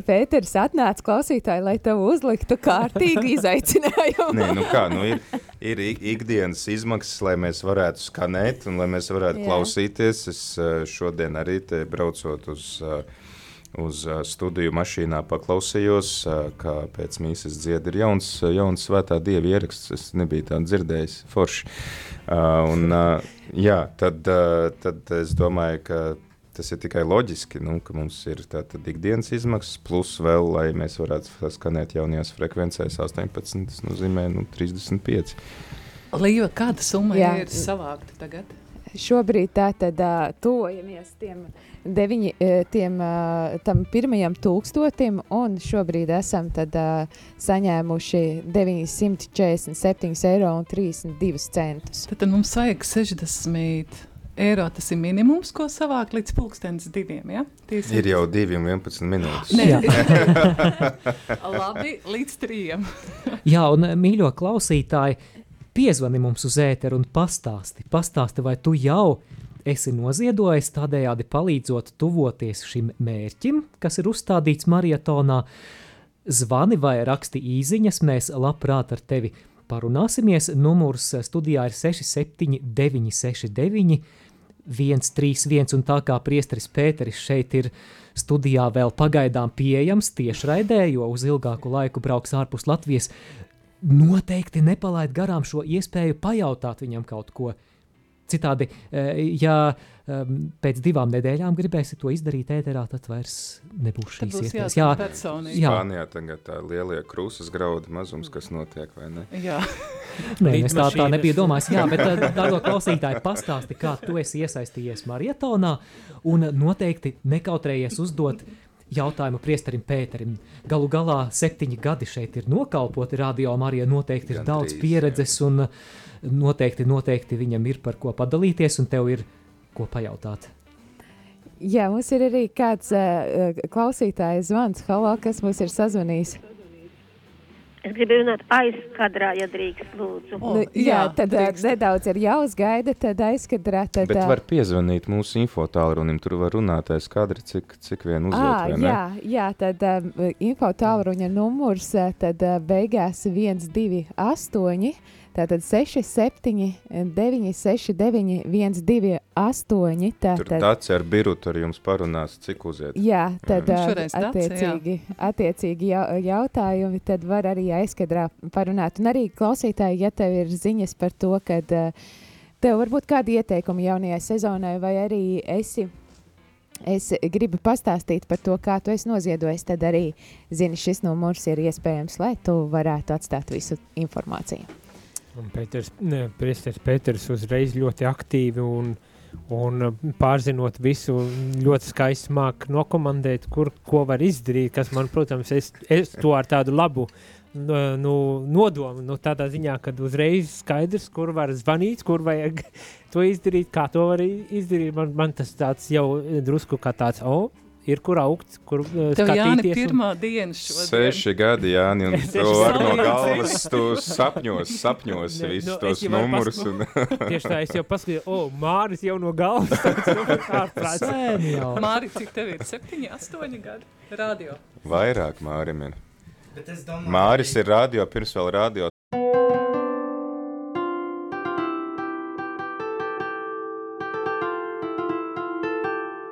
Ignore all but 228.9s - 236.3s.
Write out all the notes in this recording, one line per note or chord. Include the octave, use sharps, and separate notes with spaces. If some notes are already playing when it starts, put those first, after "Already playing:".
B3
C4
B3 C4
D4
F4
G4
F4
E4
G4
G4
G4
A4
G4
G4
G4
A4
G4
F4
E4
F4
E4
F4
A4
G4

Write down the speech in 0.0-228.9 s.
Pēters atnāca klausītāji, lai tev uzliktu kārtīgi izaicinājumu. Nē, nu kā, nu ir, ir ik- ikdienas izmaksas, lai mēs varētu skanēt un lai mēs varētu Jā. Jā. klausīties. Es eh, šodien arī te braucot uz, eh, uz eh, studiju mašīnā paklausījos, eh, kā pēc mīsas dzied ir jauns, jauns svētā dieva ieraksts. Es nebiju tā dzirdējis forši. Uh, un, uh, jā, tad, uh, tad es domāju, ka tas ir tikai loģiski, nu, ka mums ir tātad ikdienas izmaksas, plus vēl, lai mēs varētu skanēt jaunajās frekvencēs 18, tas nozīmē nu, 35. Līva, kāda summa Jā. ir savākta tagad? Šobrīd tā tad uh, tuvojamies tiem, deviņi, tiem uh, tam pirmajam tūkstotim, un šobrīd esam tad uh, saņēmuši 947 eiro un 32 centus. Tad, tad mums vajag 60 eiro. Tas ir minimums, ko savākt līdz pulkstenis diviem. Ja? Tie Ir jau 2 un 11 minūtes. Nē, labi, līdz trijiem. Jā, un mīļo klausītāji, piezvani mums uz ēteru un pastāsti, pastāsti, vai tu jau esi noziedojis tādējādi palīdzot tuvoties šim mērķim, kas ir uzstādīts maratonā. Zvani vai raksti īsiņas, mēs labprāt ar tevi parunāsimies. Numurs studijā ir 679, 69, 131, un tā kā priesteris Pēteris šeit ir studijā vēl pagaidām pieejams tiešraidē, jo uz ilgāku laiku brauks ārpus Latvijas, noteikti nepalaid garām šo iespēju pajautāt viņam kaut ko. Citādi, eh, ja pēc divām nedēļām gribēsi to izdarīt ēterā, tad vairs nebūs šīs iespējas. Jā, personīgi. Jā. Spānijā tagad tā lielie krūzes graudu mazums, kas notiek, vai ne? Jā. Nē, es tā, tā nebiju domājis. Jā, bet, eh, dārgā klausītāji, pastāsti, kā tu esi iesaistījies maratonā un noteikti nekautrējies uzdot jautājumu priesterim Pēterim. Galu galā septiņi gadi šeit ir nokalpoti. Radio Marija noteikti ir Gandrīz, daudz pieredzes un noteikti, noteikti viņam ir par ko padalīties un tev ir ko pajautāt. Jā, mums ir arī kāds uh, klausītājs zvans, halo, kas mums ir sazvanījis. Es gribu runāt aizkadrā, ja drīkst, lūdzu. O, nu, jā, jā, tad drīkst. nedaudz ir jāuzgaida, tad aizkadrā. Tad, Bet var piezvanīt mūsu infotālrunim, tur var runāt aiz kadra, cik, cik vien vai ne? jā, jā, tad um, info tālruņa numurs ā, tad uh, beigās 128, tātad 67, 969, 128. Tur Tātad, tāds ar birutu ar jums parunās, cik uziet. Jā, tad Jā. Dace, jā. attiecīgi, attiecīgi jau, jautājumi tad var arī aizkadrā parunāt. Un arī klausītāji, ja tev ir ziņas par to, kad tev varbūt kādi ieteikumi jaunajai sezonai vai arī esi Es gribu pastāstīt par to, kā tu esi noziedojis. Tad arī, zini, šis numurs ir iespējams, lai tu varētu atstāt visu informāciju. Un Pēters, ne, priesteris Pēters uzreiz ļoti aktīvi un, Un pārzinot visu, ļoti skaisti māk nokomandēt, kur ko var izdarīt, kas man, protams, es, es to ar tādu labu nu, nodomu, nu, tādā ziņā, kad uzreiz skaidrs, kur var zvanīt, kur vajag to izdarīt, kā to var izdarīt. Man, man tas tāds jau drusku kā tāds, oh, ir kur augt, kur uh, Tev Jāni un... pirmā diena šodien. Seši gadi, Jāni, un to var no galvas, tu sapņos, sapņos ne, visus no, tos numurus. Un... Tieši tā, es jau paskatījos, o, oh, Māris jau no galvas. Māri, cik tev ir? Septiņi, astoņi gadi? Radio. Vairāk Mārim ir. Domāju, Māris ir radio, pirms vēl radio